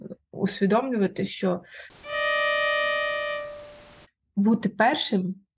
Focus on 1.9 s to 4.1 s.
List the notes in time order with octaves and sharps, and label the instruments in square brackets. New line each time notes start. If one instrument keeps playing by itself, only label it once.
[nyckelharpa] D5 D#5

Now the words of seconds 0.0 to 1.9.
усвідомлювати, що